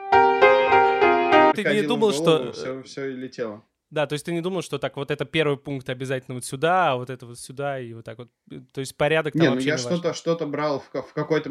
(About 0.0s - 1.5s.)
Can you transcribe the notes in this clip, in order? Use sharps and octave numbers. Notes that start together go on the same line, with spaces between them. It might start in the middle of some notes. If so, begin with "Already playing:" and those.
Already playing: G4
G4 A#4
G#4 C5
C5
G4 A#4
F4 G#4
D#4 G4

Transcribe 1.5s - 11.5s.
ты не думал, голову, что... Все, все и летело. Да, то есть ты не думал, что так вот это первый пункт обязательно вот сюда, а вот это вот сюда, и вот так вот. То есть порядок там не, ну я что-то что брал в, в какой-то